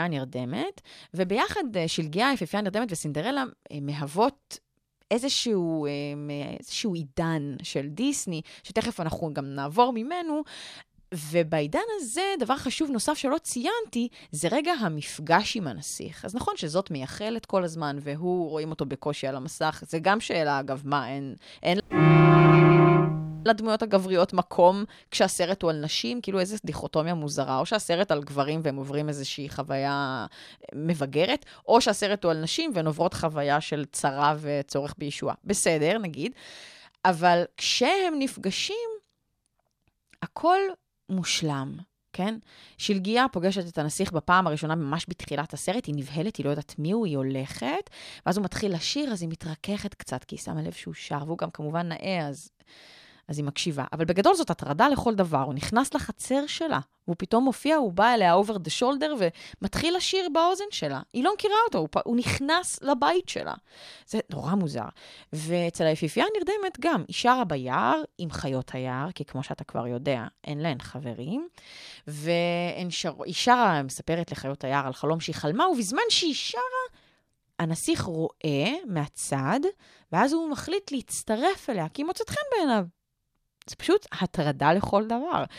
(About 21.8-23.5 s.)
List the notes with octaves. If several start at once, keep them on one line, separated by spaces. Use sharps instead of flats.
D#3 F#3 F4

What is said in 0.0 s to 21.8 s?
הנרדמת, וביחד אה, שלגיה, היפיפייה הנרדמת וסינדרלה אה, מהוות אה, איזשהו עידן של דיסני, שתכף אנחנו גם נעבור ממנו. ובעידן הזה, דבר חשוב נוסף שלא ציינתי, זה רגע המפגש עם הנסיך. אז נכון שזאת מייחלת כל הזמן, והוא, רואים אותו בקושי על המסך. זה גם שאלה, אגב, מה, אין, אין